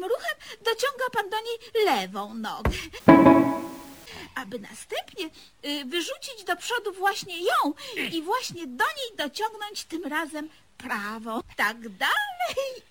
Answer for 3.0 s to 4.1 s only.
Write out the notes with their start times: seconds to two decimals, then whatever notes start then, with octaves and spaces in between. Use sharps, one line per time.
3.09 C#4 E4
3.26 C#4 E4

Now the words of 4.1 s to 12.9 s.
aby następnie y, wyrzucić do przodu właśnie ją i właśnie do niej dociągnąć tym razem prawą. Tak dalej